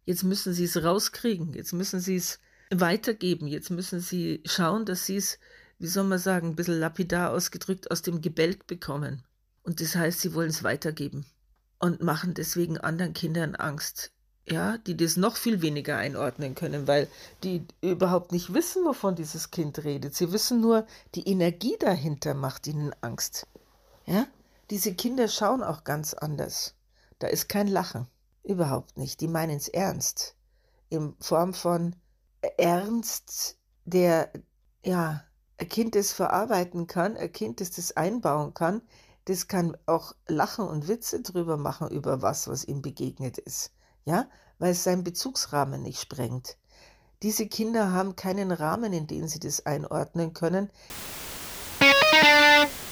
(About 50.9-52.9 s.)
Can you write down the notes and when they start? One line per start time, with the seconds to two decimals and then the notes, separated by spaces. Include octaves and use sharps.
51.82 C#4
51.92 C#5
52.02 D#5
52.13 D#4
52.23 D4